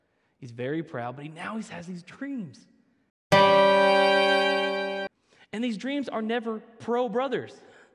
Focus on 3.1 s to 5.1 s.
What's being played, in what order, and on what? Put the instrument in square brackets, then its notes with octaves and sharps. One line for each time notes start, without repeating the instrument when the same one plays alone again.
[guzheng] G3 [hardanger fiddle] C#4 G5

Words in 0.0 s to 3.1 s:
He's very proud, but he, now he has these dreams.